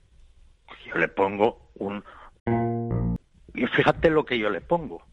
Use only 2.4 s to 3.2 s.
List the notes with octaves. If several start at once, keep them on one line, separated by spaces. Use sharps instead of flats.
A#2
A#1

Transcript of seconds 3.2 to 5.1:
Y fíjate lo que yo le pongo.